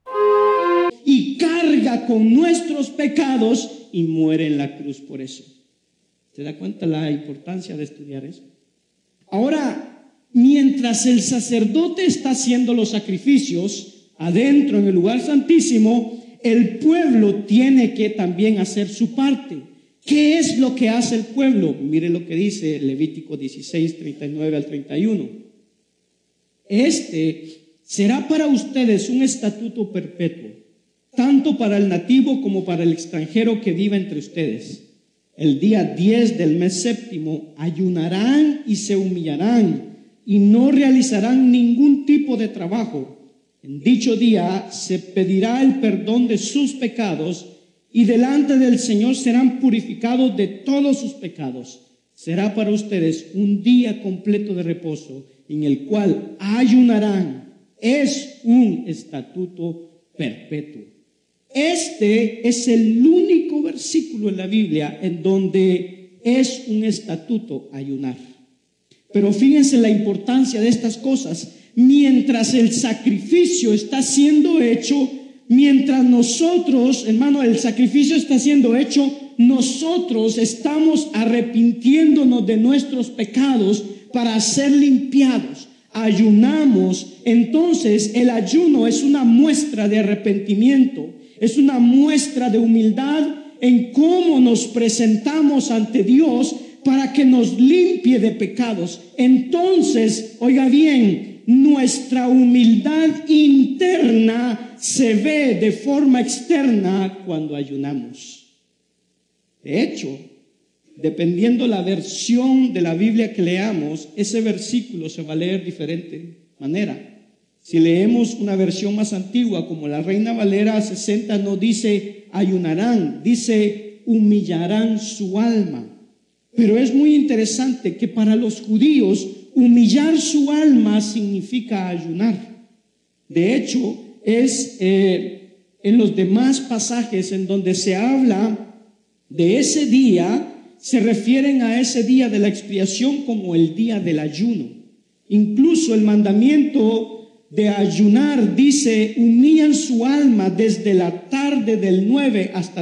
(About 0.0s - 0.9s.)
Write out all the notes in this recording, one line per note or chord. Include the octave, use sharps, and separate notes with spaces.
G#4 C5
F4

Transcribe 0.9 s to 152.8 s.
y carga con nuestros pecados y muere en la cruz por eso. ¿Te da cuenta la importancia de estudiar eso? Ahora, mientras el sacerdote está haciendo los sacrificios adentro en el lugar santísimo, el pueblo tiene que también hacer su parte. ¿Qué es lo que hace el pueblo? Mire lo que dice Levítico 16, 39 al 31. Este será para ustedes un estatuto perpetuo. tanto para el nativo como para el extranjero que viva entre ustedes. El día 10 del mes séptimo ayunarán y se humillarán y no realizarán ningún tipo de trabajo. En dicho día se pedirá el perdón de sus pecados y delante del Señor serán purificados de todos sus pecados. Será para ustedes un día completo de reposo en el cual ayunarán. Es un estatuto perpetuo. Este es el único versículo en la Biblia en donde es un estatuto ayunar. Pero fíjense la importancia de estas cosas. Mientras el sacrificio está siendo hecho, mientras nosotros, hermano, el sacrificio está siendo hecho, nosotros estamos arrepintiéndonos de nuestros pecados para ser limpiados. Ayunamos, entonces el ayuno es una muestra de arrepentimiento, es una muestra de humildad en cómo nos presentamos ante Dios para que nos limpie de pecados. Entonces, oiga bien, nuestra humildad interna se ve de forma externa cuando ayunamos. De hecho, dependiendo la versión de la Biblia que leamos, ese versículo se va a leer de diferente manera. Si leemos una versión más antigua, como la Reina Valera 60, no dice ayunarán, dice humillarán su alma. Pero es muy interesante que para los judíos humillar su alma significa ayunar. De hecho, es eh, en los demás pasajes en donde se habla de ese día, se refieren a ese día de la expiación como el día del ayuno. Incluso el mandamiento de ayunar dice, humillan su alma desde la tarde del 9 hasta